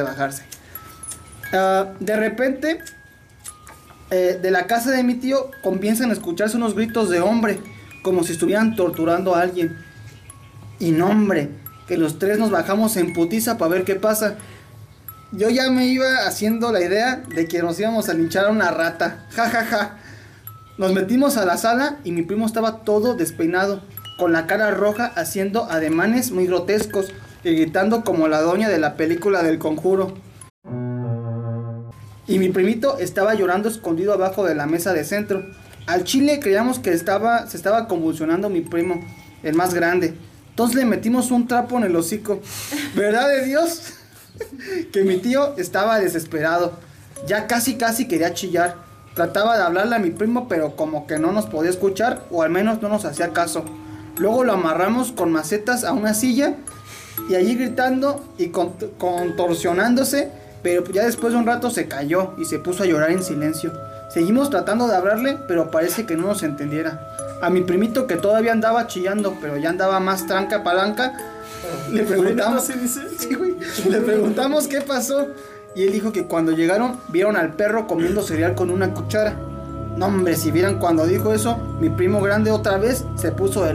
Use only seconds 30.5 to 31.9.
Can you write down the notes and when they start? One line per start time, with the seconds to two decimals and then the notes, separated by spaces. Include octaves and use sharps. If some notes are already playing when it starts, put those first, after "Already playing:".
30.65 B2
31.03 A#2